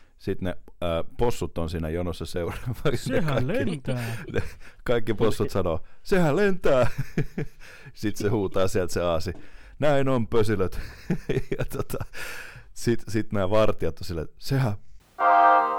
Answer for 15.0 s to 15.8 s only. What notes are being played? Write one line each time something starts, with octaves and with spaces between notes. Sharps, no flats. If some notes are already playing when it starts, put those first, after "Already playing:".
A#3 D#4 G4 C5 F5